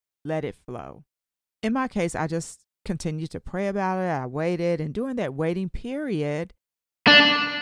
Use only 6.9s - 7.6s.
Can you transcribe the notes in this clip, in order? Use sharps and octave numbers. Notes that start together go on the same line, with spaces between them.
D4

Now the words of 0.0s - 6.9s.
let it flow. In my case, I just continued to pray about it. I waited, and during that waiting period,